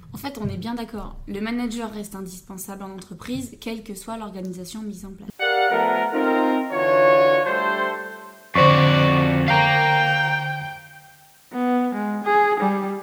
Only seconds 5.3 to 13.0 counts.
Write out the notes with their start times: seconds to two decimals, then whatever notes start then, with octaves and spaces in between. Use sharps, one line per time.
5.40 G4 A#4 D5 F5 F#5
5.71 F3 A3 B3 A#4
6.13 C4 D#4 F4 A#4
6.73 D3 E3 F4 F#4 C#5
7.45 G3 A3 D4 A4 C5
8.55 F2 D3 F#4 C5 D5 C#6
9.48 F5 G5 A#5
11.53 B3
11.95 G#3
12.24 G#4
12.60 G3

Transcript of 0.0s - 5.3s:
En fait, on est bien d'accord. Le manager reste indispensable en entreprise, quelle que soit l'organisation mise en place.